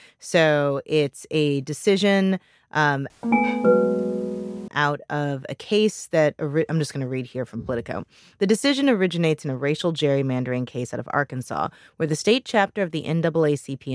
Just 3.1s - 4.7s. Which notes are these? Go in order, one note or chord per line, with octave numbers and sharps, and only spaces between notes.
A#3
A3 B3 G#5
F#3 G#3 B4